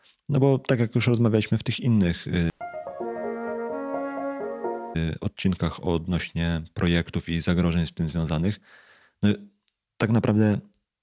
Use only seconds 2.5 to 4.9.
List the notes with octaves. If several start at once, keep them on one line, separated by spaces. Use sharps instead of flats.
F5
D#5
C#5
A#3 F4 A#4
D#5
G#4 C#5
A#4 D#5
C#4 A#4 D#5
C#5 F5
C#5 F5
A#3 G#4 C#5
F4 A#4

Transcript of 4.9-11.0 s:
odcinkach odnośnie projektów i zagrożeń z tym związanych, no, tak naprawdę